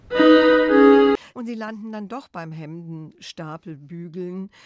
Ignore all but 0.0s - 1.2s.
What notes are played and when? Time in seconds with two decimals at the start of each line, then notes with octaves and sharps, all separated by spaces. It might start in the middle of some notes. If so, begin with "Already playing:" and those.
0.12 D#4 B4
0.69 C#4 G#4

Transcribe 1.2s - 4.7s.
Und sie landen dann doch beim Hemdenstapelbügeln.